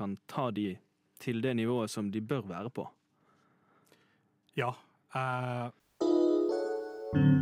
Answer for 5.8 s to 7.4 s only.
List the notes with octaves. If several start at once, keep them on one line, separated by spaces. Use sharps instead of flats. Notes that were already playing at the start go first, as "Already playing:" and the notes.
D#4 F4 G#4 B4 D#5 E5
A4 C#5 F#5
F#2 A2 D3 C4